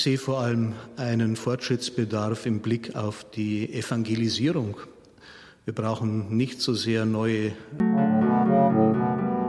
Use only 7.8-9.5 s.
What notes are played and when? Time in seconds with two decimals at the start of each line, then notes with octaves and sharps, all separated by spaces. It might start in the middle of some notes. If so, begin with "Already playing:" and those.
Already playing: F#3 A3
7.89 C#3
7.97 D3
8.05 A2
8.21 F#2 B2
8.45 F#2 C#3
8.69 A2 C#3
8.94 F#2 B2
9.17 B2 G3